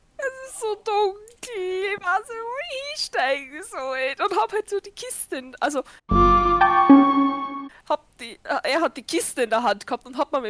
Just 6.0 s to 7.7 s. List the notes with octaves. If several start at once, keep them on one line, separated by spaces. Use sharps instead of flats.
G1 F4 D6
G5 A5 C#6 D6
C#4